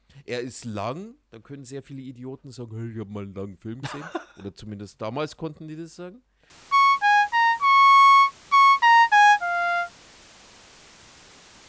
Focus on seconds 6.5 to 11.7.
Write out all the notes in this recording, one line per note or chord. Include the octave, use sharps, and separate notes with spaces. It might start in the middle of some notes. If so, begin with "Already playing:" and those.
C#6
G#5
A#5
C#6
C#6
A#5
G#5
F5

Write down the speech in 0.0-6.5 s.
Er ist lang, da können sehr viele Idioten sagen, hey, ich habe mal einen langen Film gesehen. Oder zumindest damals konnten die das sagen.